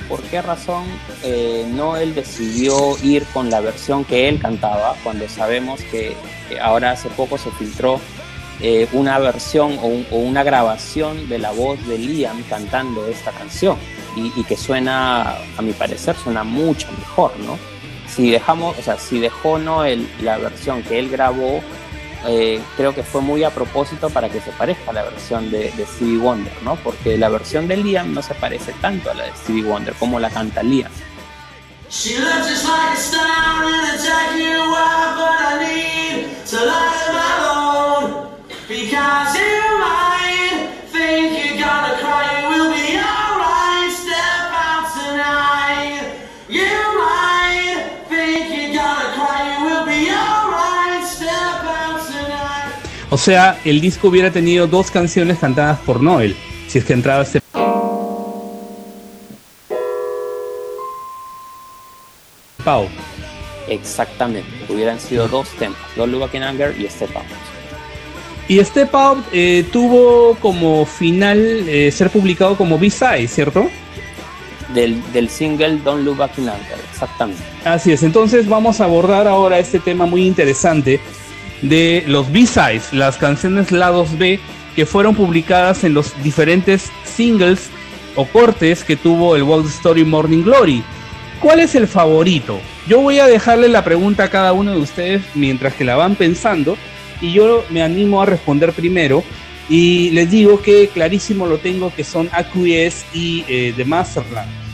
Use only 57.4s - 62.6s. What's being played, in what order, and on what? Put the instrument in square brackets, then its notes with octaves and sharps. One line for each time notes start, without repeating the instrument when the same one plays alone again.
[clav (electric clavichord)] G3 G#3 A#3 C#4 D#4
[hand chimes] F#4 G#4 B4 D#5
C6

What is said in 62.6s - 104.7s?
pavo. Exactamente, hubieran sido dos temas, Don't Look Back in Anger y Step Out. Y Step Out eh, tuvo como final eh, ser publicado como B-Side, ¿cierto? Del, del single Don't Look Back in Anger, exactamente. Así es, entonces vamos a abordar ahora este tema muy interesante de los B-Sides, las canciones lados B que fueron publicadas en los diferentes singles o cortes que tuvo el World Story Morning Glory. ¿Cuál es el favorito? Yo voy a dejarle la pregunta a cada uno de ustedes mientras que la van pensando y yo me animo a responder primero y les digo que clarísimo lo tengo que son Acquiesce y eh, The Masterland.